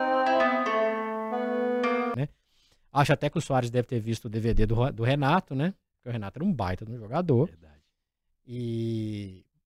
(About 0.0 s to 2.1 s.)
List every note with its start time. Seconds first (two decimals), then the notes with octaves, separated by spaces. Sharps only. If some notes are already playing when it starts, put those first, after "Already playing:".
Already playing: C4 D#4
0.26 E4
0.40 B3
0.66 A3
1.31 B3
1.83 A#3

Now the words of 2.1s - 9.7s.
né? Acho até que o Soares deve ter visto o DVD do, do Renato, né? Porque o Renato era um baita de um jogador. Verdade. E